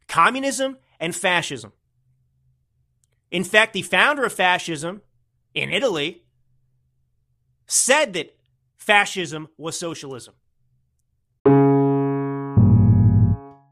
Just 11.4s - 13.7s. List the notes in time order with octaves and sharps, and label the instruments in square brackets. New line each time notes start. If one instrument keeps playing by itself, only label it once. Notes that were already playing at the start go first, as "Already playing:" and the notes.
[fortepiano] C#3
[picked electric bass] A1 G2 A#2